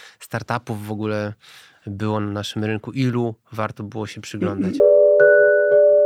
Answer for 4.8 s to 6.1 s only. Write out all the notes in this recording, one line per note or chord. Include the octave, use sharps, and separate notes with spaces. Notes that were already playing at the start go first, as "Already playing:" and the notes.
Already playing: G#4 B4 D5
G#4 B4 D5 F#6
G#4 D5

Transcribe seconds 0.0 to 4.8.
startupów w ogóle było na naszym rynku, ilu warto było się przyglądać?